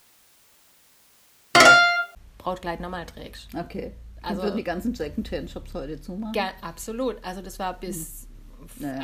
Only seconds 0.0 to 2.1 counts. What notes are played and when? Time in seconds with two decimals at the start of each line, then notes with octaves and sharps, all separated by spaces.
1.55 F4
1.60 E5
1.65 F5